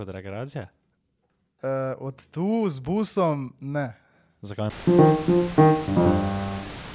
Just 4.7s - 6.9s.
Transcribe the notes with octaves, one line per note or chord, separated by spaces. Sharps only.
F3
D#3
F3
D#3
G2
F2
G2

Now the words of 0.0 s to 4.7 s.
kot rekreacija? Uh, od tu z busom ne. Zakaj